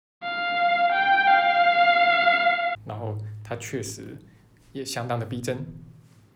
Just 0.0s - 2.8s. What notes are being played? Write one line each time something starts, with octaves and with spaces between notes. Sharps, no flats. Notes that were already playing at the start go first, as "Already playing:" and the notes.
F5
G5
F5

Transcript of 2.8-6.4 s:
然后它确实也相当的逼真。